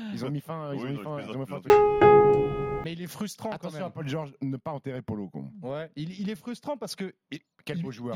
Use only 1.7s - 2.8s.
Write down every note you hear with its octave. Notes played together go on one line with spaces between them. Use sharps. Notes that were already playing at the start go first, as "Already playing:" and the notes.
Already playing: G#4
G#4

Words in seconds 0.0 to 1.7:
Ils ont mis fin. Ils Oui, ont mis non, fin. je ils ont mis fin au truc.